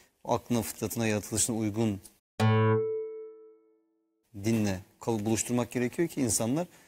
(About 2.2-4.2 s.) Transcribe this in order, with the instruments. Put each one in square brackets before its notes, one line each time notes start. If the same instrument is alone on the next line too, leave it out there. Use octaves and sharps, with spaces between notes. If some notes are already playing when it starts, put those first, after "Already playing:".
[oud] A2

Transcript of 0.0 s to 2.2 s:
aklına, fıtratına, yaratılışına uygun